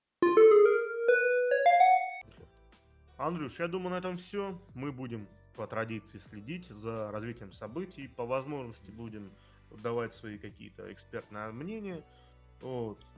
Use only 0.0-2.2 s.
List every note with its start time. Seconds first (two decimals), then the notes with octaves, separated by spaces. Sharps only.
0.22 F4
0.37 A4
0.51 G#4
0.65 A#4
1.08 B4
1.51 C#5
1.66 F5
1.80 F#5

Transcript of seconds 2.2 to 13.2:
Андрюш, я думаю, на этом все. Мы будем по традиции следить за развитием событий. По возможности будем давать свои какие-то экспертные мнения, вот,